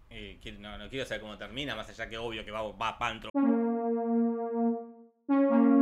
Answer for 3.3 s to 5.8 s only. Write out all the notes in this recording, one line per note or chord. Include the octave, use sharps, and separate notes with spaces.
C#4
A#3
C#4
A#3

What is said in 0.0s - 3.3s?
Quiero- no, no quiero saber cómo termina, más allá que obvio que va, va Pantro